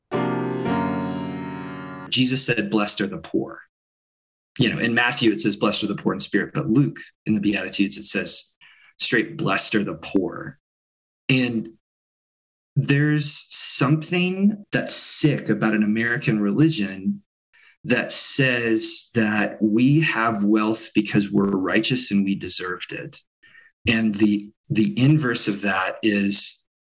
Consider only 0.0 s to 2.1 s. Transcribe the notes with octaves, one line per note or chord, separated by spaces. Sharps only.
C3 F3 A#3 D4 F#4
F#2 D3 F#3 A#3